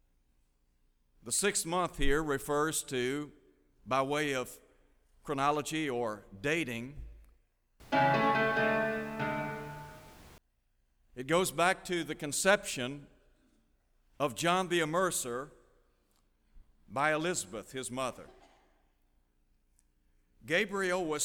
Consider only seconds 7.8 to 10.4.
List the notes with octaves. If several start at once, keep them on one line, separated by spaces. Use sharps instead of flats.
C#3 E3 G#3 C#4 E4
A3 C#4
A3
D3 G#3 A3
D3 G#3